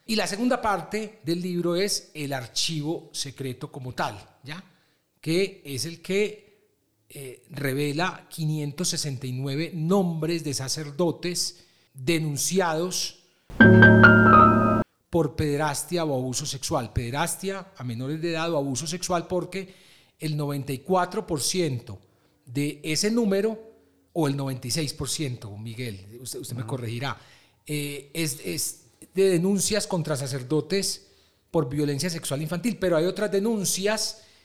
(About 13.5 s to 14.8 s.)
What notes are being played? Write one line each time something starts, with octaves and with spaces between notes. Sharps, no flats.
A2 F#3 G6
G6
F6
E6
D#6
E6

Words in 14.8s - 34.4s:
por pederastia o abuso sexual. Pederastia a menores de edad o abuso sexual porque el 94% de ese número, o el 96%, Miguel, usted, me corregirá, eh, es, de denuncias contra sacerdotes por violencia sexual infantil, pero hay otras denuncias